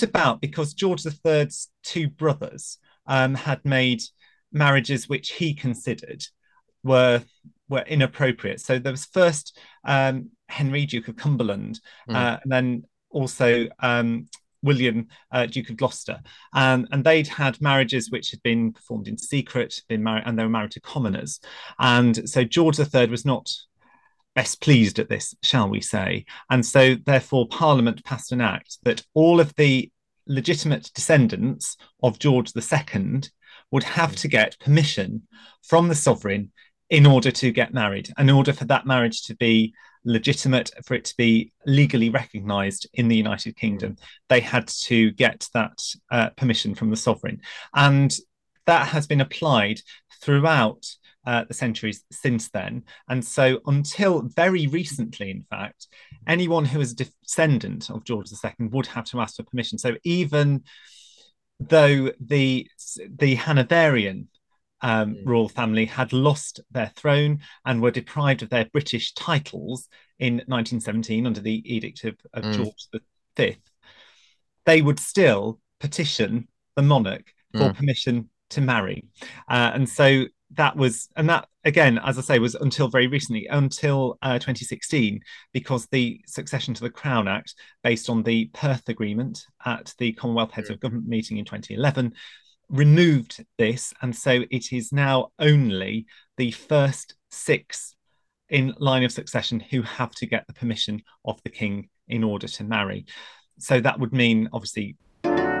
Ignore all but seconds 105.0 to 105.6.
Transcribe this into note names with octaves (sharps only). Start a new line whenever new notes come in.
F2 D3 F#3 A3 D4 F4
F#4